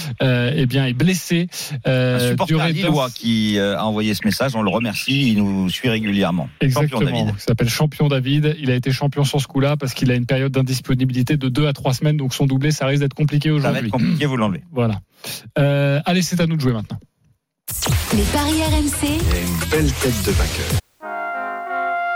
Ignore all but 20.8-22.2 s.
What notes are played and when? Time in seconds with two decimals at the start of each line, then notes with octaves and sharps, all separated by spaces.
21.02 G#3 D#4 F#4 F5
21.34 G#3 C4 F#4
21.66 C4 F#4 F5